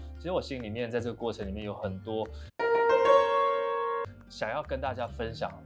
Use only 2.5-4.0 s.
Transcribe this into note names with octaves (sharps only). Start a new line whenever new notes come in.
A#4
A#4
C5
C#5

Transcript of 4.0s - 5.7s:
想要跟大家分享。